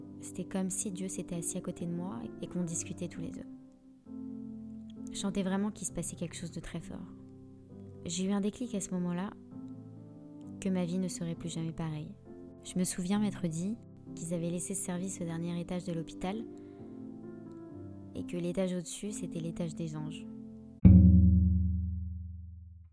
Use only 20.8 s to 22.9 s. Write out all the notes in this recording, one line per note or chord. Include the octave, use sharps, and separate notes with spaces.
E2 G#2 F3 F#3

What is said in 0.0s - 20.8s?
C'était comme si Dieu s'était assis à côté de moi et qu'on discutait tous les deux. Je sentais vraiment qu'il se passait quelque chose de très fort. J'ai eu un déclic à ce moment-là que ma vie ne serait plus jamais pareille. Je me souviens m'être dit qu'ils avaient laissé ce service au dernier étage de l'hôpital et que l'étage au-dessus, c'était l'étage des anges.